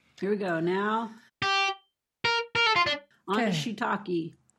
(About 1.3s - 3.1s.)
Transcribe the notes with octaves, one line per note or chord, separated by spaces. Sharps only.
G4
A#4
A#4
A4
F4
D4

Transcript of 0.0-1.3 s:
Here we go. Now